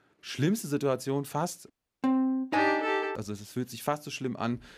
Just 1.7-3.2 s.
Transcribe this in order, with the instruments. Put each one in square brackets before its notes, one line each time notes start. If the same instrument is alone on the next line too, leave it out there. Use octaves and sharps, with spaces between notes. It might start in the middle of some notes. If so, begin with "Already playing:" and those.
[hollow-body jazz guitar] C4
[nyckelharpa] D4 G4 [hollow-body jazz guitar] D#4 D#5 G#5
[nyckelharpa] G4 A4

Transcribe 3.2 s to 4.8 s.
Also es fühlt sich fast so schlimm an